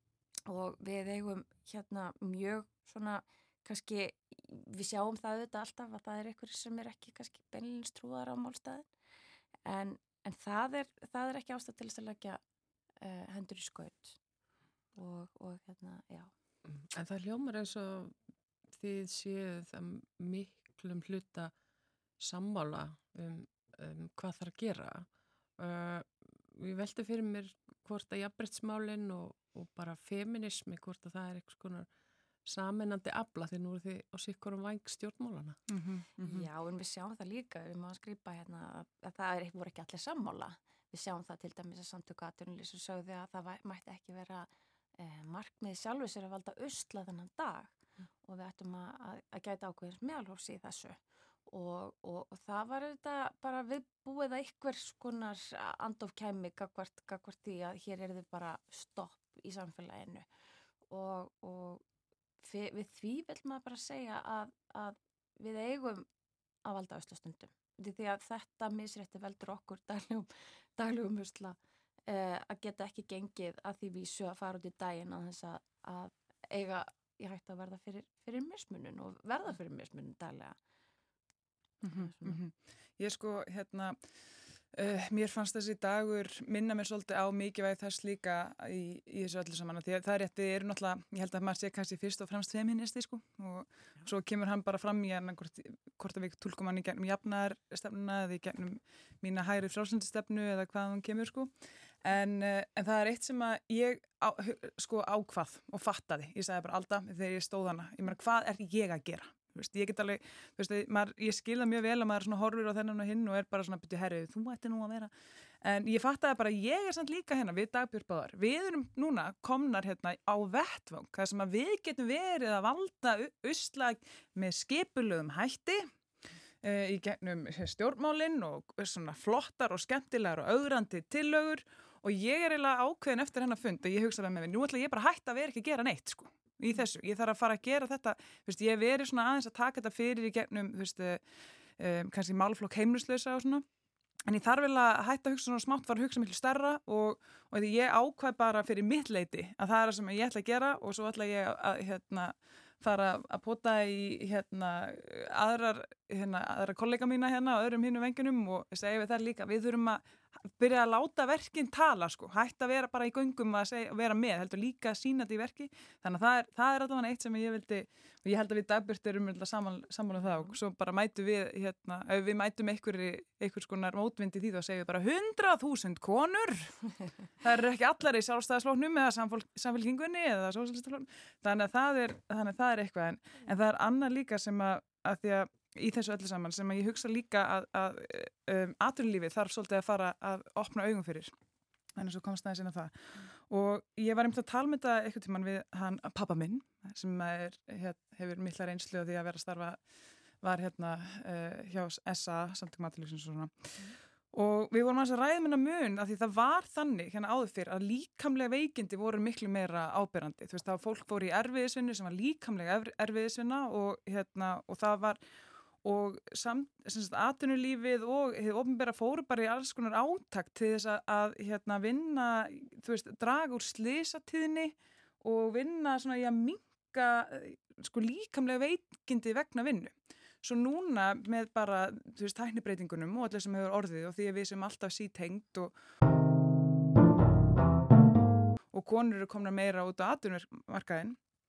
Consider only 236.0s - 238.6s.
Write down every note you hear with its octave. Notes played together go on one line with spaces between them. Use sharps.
C3 D#3
A2 E3 F3 D4
A1 F#2 A#2 D#3
E2 C3 E3
B2 D3 A3 A#3
G#2 A#3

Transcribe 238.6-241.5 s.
og konur eru komna meira út á aðtunverkaðin